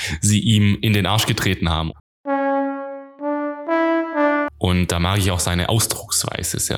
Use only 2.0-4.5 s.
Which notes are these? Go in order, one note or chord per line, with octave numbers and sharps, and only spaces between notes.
C#4
D4
E4
D4